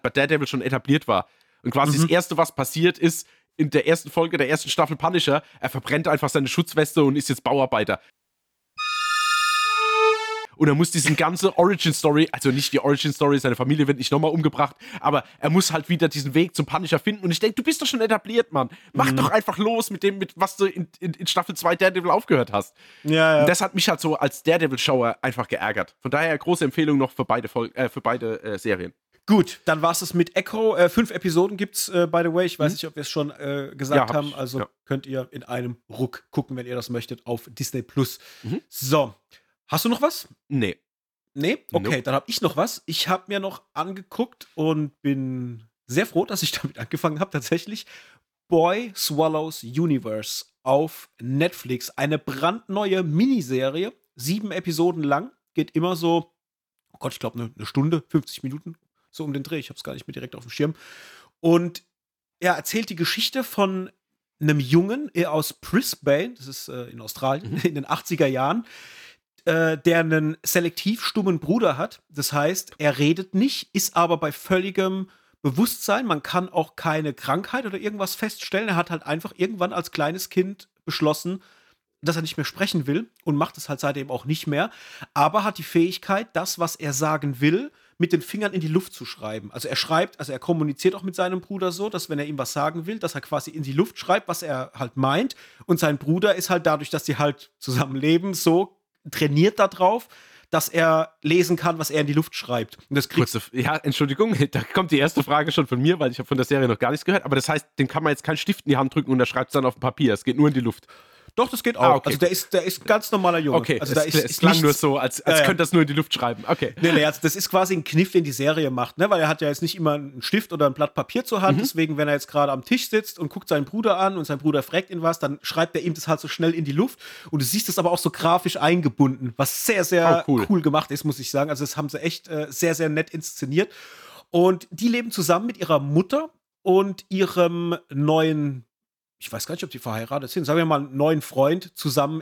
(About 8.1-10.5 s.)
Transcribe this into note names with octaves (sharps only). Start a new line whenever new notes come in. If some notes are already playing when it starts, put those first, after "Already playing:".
D#6 F6 A6
A4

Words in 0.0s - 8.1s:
bei Daredevil schon etabliert war. Und quasi Mhm. das erste, was passiert ist, in der ersten Folge der ersten Staffel Punisher, er verbrennt einfach seine Schutzweste und ist jetzt Bauarbeiter.